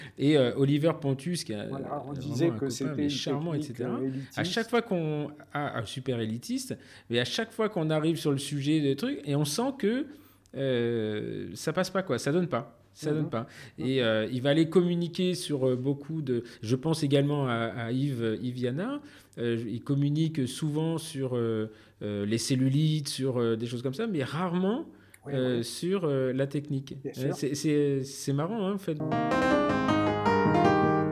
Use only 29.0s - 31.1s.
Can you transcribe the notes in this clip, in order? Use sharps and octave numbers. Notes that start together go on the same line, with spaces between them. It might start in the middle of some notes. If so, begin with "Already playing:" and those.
Already playing: C3 D#3
D#3 A#3
C2 C4
C4
G#3 D4
G#1 C4
G#2 D#4
G#3 G#4
G2 A#4
D#3
F4
D#3 G4
D#3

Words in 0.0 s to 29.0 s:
Et euh, Oliver Pontus, qui a on disait que c'était charmant, etc. Euh, à chaque fois qu'on a un super élitiste, mais à chaque fois qu'on arrive sur le sujet des trucs, et on sent que euh, ça passe pas quoi, ça donne pas. Ça donne mhm. pas. Et euh, il va aller communiquer sur beaucoup de. Je pense également à, Yves, Yves il communique souvent sur les cellulites, sur des choses comme ça, mais rarement euh, sur euh, la technique. C'est marrant, hein, en fait.